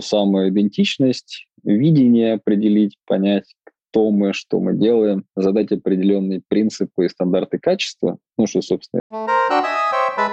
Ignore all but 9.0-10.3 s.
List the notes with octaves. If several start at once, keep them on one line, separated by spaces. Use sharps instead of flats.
A3
A#4 C5 A#5
D4 F#4 G5 E6 F#6
D#5 E5 G#5 D#6 E6
C5 C#5 E5 G5
G#3 B4 E5 A5 B5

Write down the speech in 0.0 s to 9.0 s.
самое идентичность, видение определить, понять, кто мы, что мы делаем, задать определенные принципы и стандарты качества, ну, что, собственно,